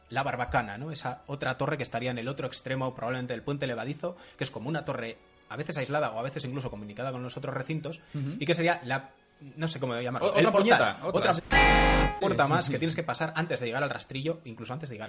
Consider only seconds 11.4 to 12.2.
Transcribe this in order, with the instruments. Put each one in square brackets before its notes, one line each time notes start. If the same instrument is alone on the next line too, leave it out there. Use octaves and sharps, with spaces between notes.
[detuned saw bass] F#1 [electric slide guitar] D#3 A#3 C4 [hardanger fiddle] G#4 [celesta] G#6 B6 D7